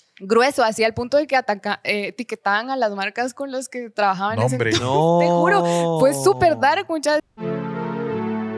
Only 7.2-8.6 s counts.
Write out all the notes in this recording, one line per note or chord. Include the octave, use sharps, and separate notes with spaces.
C#3 F3 A3 A4
A#4
A2 F#3 A3 A4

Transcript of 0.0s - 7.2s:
grueso, así al punto de que ataca, eh, etiquetaban a las marcas con las que trabajaban No, en ese hombre. No. Te juro, fue súper dark, muchachos.